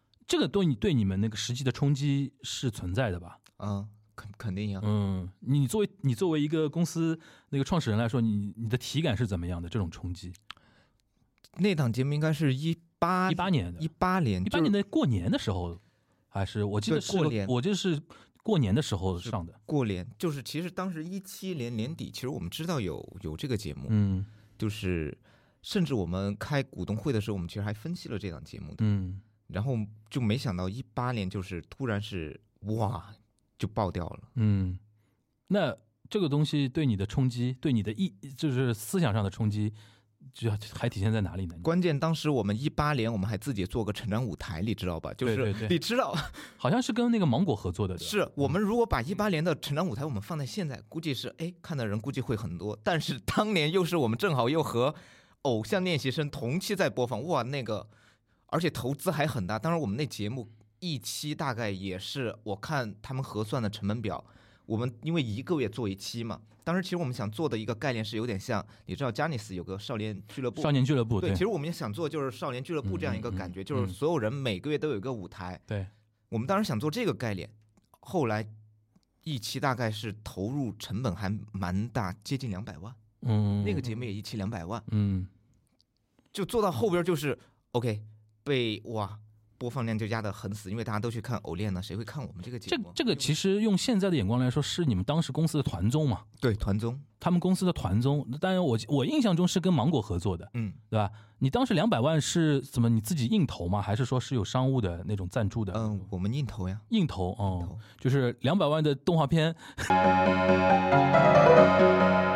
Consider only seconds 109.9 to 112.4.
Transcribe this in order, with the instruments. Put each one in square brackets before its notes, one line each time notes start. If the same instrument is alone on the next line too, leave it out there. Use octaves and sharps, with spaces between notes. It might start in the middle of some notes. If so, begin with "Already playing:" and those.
Already playing: [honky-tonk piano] F#2 G#5
F#2
F#2
F#2
F#2 G5
C#3 F5
G#1 E5
D#5
G#1 D5
B4
F#2 D#5
F#3
F#2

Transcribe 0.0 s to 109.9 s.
这个对你对你们那个实际的冲击是存在的吧？啊，肯肯定呀。嗯，你作为你作为一个公司那个创始人来说，你你的体感是怎么样的？这种冲击？那档节目应该是一八一八年的，一八年，一八年的过年的时候，还是我记得是过年我记得是过年的时候上的。过年，就是其实当时一七年年底，其实我们知道有有这个节目，嗯就是甚至我们开股东会的时候，我们其实还分析了这档节目的，嗯然后就没想到一八年就是突然是哇就爆掉了。嗯，那这个东西对你的冲击，对你的意就是思想上的冲击，就还体现在哪里呢？关键当时我们一八年，我们还自己做个成长舞台，你知道吧？就是对对对你知道，好像是跟那个芒果合作的，是我们如果把一八年的成长舞台我们放在现在，估计是哎看的人估计会很多。但是当年又是我们正好又和偶像练习生同期在播放，哇，那个而且投资还很大。当然我们那节目一期大概也是我看他们核算的成本表。我们因为一个月做一期嘛，当时其实我们想做的一个概念是有点像，你知道 j a n i c e 有个少年俱乐部，少年俱乐部，对，对其实我们也想做就是少年俱乐部这样一个感觉，嗯嗯嗯就是所有人每个月都有一个舞台，对，我们当时想做这个概念，后来一期大概是投入成本还蛮大，接近两百万。嗯，那个节目也一期两百万，嗯就做到后边就是 OK 被哇播放量就压得很死，因为大家都去看偶练呢，谁会看我们这个节目？这这个其实用现在的眼光来说，是你们当时公司的团综嘛？对团综，他们公司的团综，当然我我印象中是跟芒果合作的，嗯，对吧？你当时两百万是怎么你自己硬投吗？还是说是有商务的那种赞助的？嗯，我们硬投呀，硬投哦，投就是两百万的动画片，